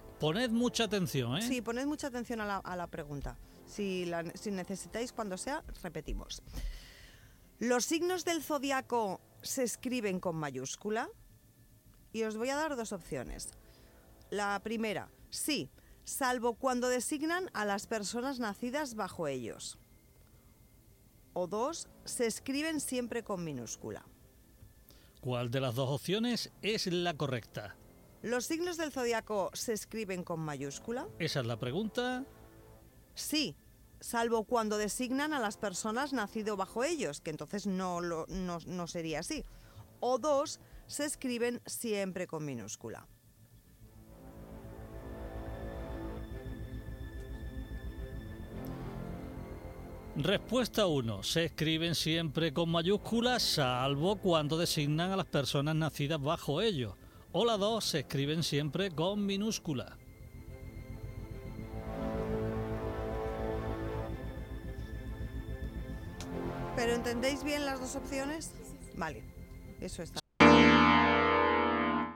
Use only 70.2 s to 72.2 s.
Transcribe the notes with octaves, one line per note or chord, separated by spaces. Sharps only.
E2 A#3 D4 D7